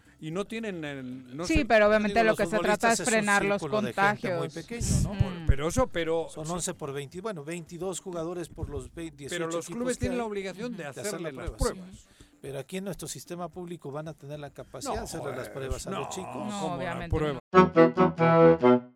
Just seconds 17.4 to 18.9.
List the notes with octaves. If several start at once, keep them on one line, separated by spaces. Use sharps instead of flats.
E2 F#3
B2 E3
E2 F#3
B2 E3
E2
B2